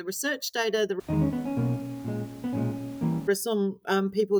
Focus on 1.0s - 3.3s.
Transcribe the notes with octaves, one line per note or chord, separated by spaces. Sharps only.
E2 D#3 G#3 D#4
C#4
B3
C#4
B1 B2 A#3
A#2 G#3
B3
B1 A#2 G#3 C#4
E3 G3 A#3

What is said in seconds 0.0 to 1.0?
the research data, there